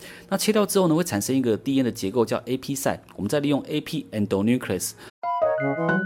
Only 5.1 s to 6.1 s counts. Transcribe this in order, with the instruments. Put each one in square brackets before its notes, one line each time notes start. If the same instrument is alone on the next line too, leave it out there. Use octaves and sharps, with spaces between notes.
[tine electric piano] F5 [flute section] B5
[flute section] A#4 C#5 F#5 [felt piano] D#5
[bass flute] C#3 [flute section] E5 [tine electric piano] F#6 C7
[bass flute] E3 [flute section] F#5 C6
[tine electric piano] F#3 G3 [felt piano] F#6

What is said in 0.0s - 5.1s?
那切掉之后呢，会产生一个 DNA 的结构叫 AP site，我们再利用 AP endonuclease